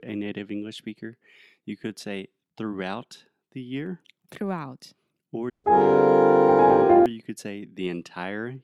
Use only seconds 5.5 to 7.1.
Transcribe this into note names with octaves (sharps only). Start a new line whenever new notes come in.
D3 G3 C4 F4 G#4 A#4 G#5
G5
G#5
G4 G5
F4 F5